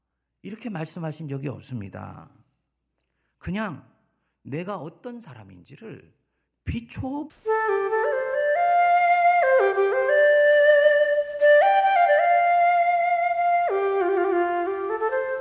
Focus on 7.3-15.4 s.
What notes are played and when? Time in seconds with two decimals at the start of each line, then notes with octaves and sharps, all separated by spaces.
7.46 A4
7.69 G4
7.90 A4
8.04 D5
8.12 C5
8.34 D5
8.56 F5
9.43 C5
9.60 G4
9.76 G4
9.93 C5
10.09 D5
11.40 D5
11.62 G5
11.84 G5
11.96 F5
12.08 D5
12.20 F5
13.36 F5
13.69 G4
14.01 F4
14.09 G4
14.17 F4
14.24 G4
14.32 F4
14.67 G4
14.90 A4
15.00 A4
15.11 C5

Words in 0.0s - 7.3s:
이렇게 말씀하신 적이 없습니다. 그냥 내가 어떤 사람인지를 비춰